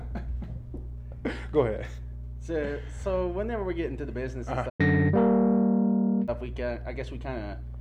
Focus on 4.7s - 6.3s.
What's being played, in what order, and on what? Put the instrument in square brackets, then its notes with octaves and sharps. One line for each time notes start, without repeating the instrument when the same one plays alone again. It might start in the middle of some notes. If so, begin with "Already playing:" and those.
[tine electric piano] F#2 D3 A#6
G3 A#3 A#4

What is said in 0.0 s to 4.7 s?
go ahead. So, so whenever we get into the business and Uh-huh.